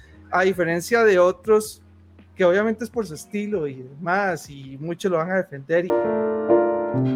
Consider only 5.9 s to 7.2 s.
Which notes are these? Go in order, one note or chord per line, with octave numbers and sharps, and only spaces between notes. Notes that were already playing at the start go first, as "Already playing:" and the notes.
Already playing: D4 F4 A#4
A3
D4 F4 A#4
C3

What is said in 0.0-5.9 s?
A diferencia de otros que obviamente es por su estilo y demás, y muchos lo van a defender y